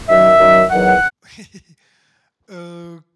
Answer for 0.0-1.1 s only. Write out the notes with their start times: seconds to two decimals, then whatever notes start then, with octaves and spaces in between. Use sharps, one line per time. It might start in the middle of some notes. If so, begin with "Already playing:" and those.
0.08 F#2 D#3 F#3 E5
0.39 F#2 D#3 F#3
0.70 E2 D#3 F#3 F#5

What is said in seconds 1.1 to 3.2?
euh,